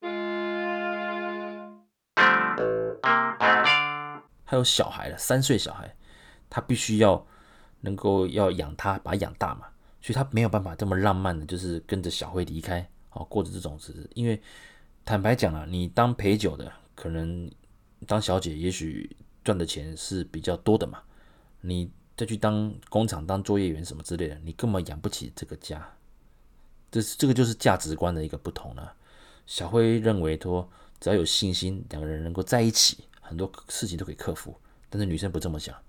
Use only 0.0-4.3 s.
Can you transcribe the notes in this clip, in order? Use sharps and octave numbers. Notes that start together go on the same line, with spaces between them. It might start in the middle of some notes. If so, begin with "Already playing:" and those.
G#3 F4
D3 F3 G3 A3 C4 D4
A1
C3 A#3
G#2 B2 G#3 A3 C4
D3 D5 F5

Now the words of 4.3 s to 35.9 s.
他有小孩了，三岁小孩，他必须要能够要养他，把他养大嘛，所以他没有办法这么浪漫的，就是跟着小辉离开，哦，过着这种日子。因为坦白讲啊，你当陪酒的，可能当小姐，也许赚的钱是比较多的嘛，你再去当工厂当作业员什么之类的，你根本养不起这个家。这是这个就是价值观的一个不同了。小辉认为说，只要有信心，两个人能够在一起。很多事情都可以克服，但是女生不这么想。